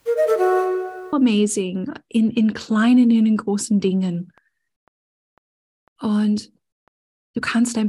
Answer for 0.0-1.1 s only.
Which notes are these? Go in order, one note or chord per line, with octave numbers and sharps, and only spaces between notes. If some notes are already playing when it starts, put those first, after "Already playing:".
A#4
D#5
A4
F#4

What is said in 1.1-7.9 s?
amazing in, in kleinen und in großen Dingen. Und du kannst dein